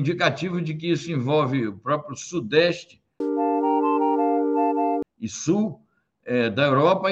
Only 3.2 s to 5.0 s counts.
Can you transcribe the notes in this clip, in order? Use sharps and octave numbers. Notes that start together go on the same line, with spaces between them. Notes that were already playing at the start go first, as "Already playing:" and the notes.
Already playing: D4 G4 A#4
F5 A5
G5 A#5
A5 C6
G5 A#5
F5 A5
F5 A5
F5 A5